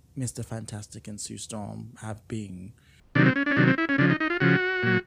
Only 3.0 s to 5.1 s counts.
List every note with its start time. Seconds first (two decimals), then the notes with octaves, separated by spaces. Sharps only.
3.15 C3 D#3 F#3 D4
3.26 C4
3.36 C#4
3.46 D4
3.51 C#4
3.56 C3 D#3 F#3 D4
3.67 C4
3.78 E4
3.89 C#4
3.98 C#3 F3 D4
4.10 D#4
4.20 D#4
4.30 F4
4.40 C#3 F3 F#4
4.83 A#2 F#3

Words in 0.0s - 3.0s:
Mister Fantastic and Sue Storm have being,